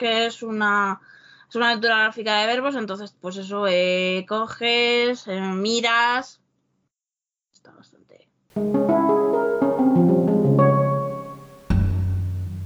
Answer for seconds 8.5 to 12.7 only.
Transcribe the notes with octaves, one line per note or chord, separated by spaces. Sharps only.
G#3
C#4
E4
G#4
A#4
C#4
C4
F3
G3
G#3
C#3
C#5
F#2 D#3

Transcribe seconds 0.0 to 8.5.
que es una, es una aventura gráfica de verbos, entonces pues eso, eh, coges, eh, miras. Está bastante,